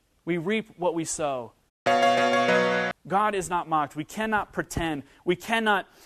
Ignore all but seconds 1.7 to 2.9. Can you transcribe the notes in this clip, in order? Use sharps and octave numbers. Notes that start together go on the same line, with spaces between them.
B2 C#5 F5
C#5 F5
B2 C#5 F5
C#5 F5
F#3 B4 D#5